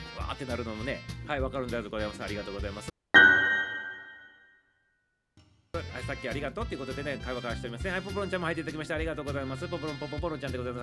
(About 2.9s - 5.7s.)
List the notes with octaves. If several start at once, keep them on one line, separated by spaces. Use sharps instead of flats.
F#6 G6 A#6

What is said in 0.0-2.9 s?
わーってなるのもね。はいわかるんでございますありがとうございます。